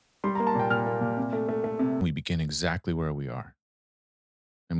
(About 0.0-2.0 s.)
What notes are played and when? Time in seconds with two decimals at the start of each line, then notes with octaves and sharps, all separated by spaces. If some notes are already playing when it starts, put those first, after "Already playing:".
0.24 G3 C6
0.35 A#5
0.40 A#3
0.47 A5
0.55 A#2 G5
0.70 A#2 F6
0.86 A#3
1.01 A#2
1.17 C3
1.33 A3
1.48 A3
1.64 A3
1.79 C3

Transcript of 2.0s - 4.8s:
We begin exactly where we are. And